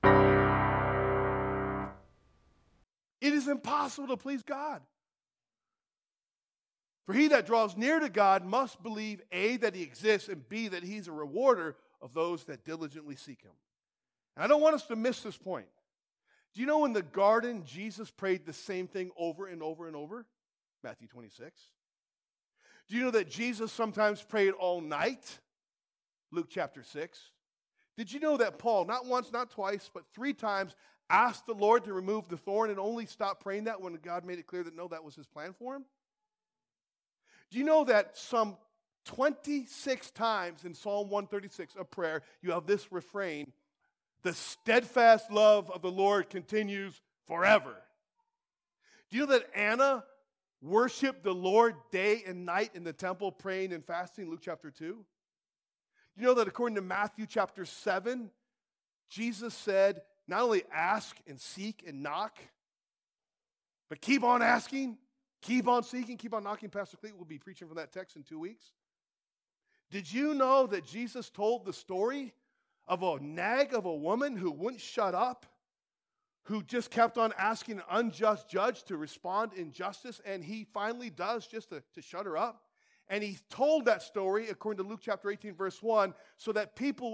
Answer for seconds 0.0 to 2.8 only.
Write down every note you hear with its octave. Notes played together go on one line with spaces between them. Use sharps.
C2 G2 G4 C#5 B5 A#6